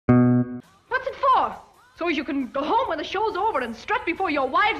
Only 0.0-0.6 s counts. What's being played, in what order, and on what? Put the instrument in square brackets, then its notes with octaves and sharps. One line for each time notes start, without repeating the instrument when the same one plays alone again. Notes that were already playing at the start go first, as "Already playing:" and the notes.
[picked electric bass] B2